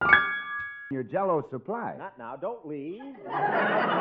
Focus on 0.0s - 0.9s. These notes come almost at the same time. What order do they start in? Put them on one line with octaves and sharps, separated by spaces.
F6 D6 C#7 G#6